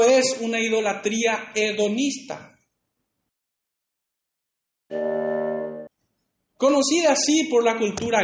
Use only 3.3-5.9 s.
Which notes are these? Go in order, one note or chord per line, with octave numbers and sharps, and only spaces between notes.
D#2 D5